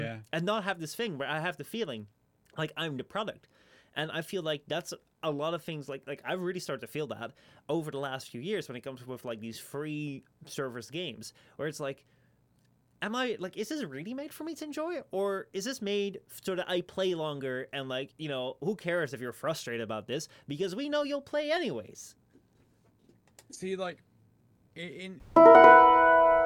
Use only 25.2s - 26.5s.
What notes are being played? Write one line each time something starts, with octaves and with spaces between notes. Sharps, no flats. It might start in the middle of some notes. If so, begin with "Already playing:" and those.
E4
A#4
F#5
B4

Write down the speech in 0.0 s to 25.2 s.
Yeah. and not have this thing where i have the feeling like i'm the product. And i feel like that's a lot of things like like i've really started to feel that over the last few years when it comes with like these free service games where it's like am i like is this really made for me to enjoy or is this made so that i play longer and like you know who cares if you're frustrated about this because we know you'll play anyways See, like in